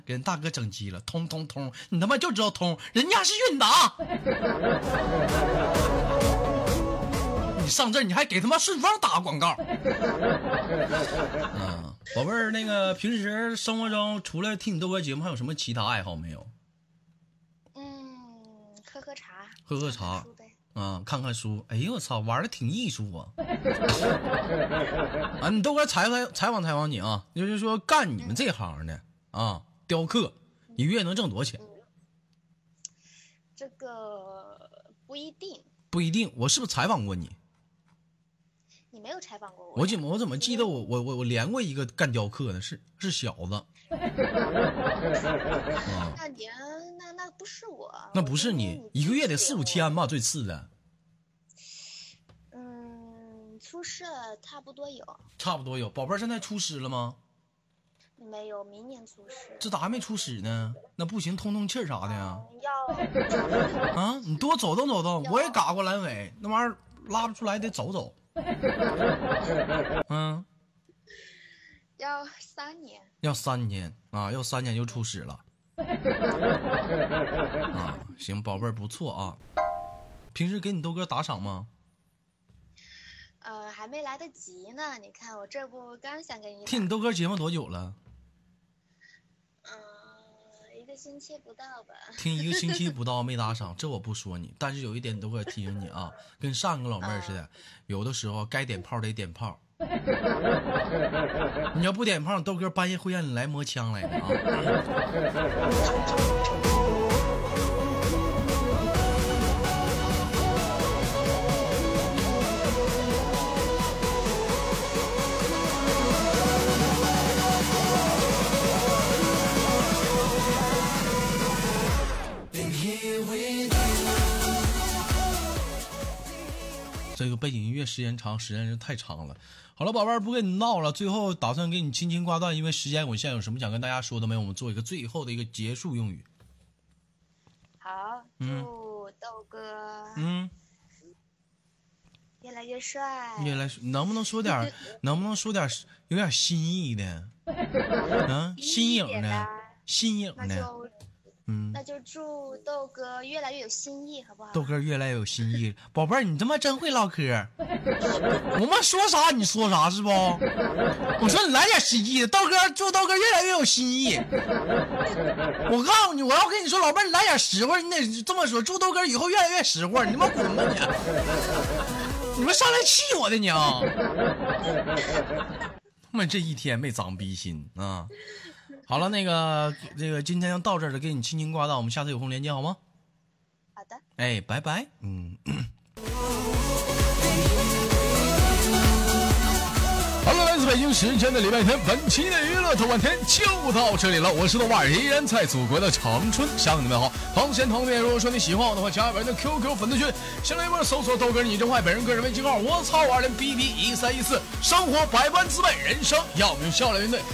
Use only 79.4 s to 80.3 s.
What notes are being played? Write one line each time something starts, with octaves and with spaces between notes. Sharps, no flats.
D#5 F5 G5 B5 C6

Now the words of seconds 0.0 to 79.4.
给人大哥整急了，通通通，你他妈就知道通，人家是韵达。你上这你还给他妈顺丰打广告。嗯，宝贝儿，那个平时生活中除了听你豆哥节目，还有什么其他爱好没有？嗯，喝喝茶，喝喝茶。啊，看看书。哎呦我操，玩的挺艺术啊！啊，你豆哥采采采访采访你啊，就是说干你们这行的啊，雕刻，你月能挣多少钱？这个不一定，不一定，我是不是采访过你？你没有采访过我。我怎么我怎么记得我我我我连过一个干雕刻的，是是小子，那你那那不是我，那不是你，一个月得四五千。吧，最次的，嗯，出事了差不多有，差不多有。宝贝儿现在出师了吗？没有明年出师。这咋还没出师呢？那不行，通通气儿啥的呀？要啊，你多走动走动，我也嘎过阑尾，那玩意儿拉不出来，得走走。嗯，要三年，要三年啊，要三年就出师了。啊，行，宝贝儿不错啊。